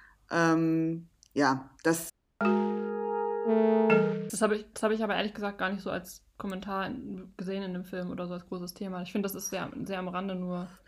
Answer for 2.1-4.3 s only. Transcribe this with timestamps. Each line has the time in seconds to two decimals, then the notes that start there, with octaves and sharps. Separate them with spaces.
2.41 G#3 F#4 G#4 A#4
3.46 A3
3.90 E3 G3 A4